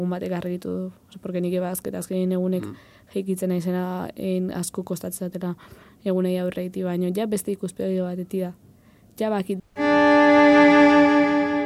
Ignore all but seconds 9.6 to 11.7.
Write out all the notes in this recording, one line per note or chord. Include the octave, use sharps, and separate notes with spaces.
D4 G#4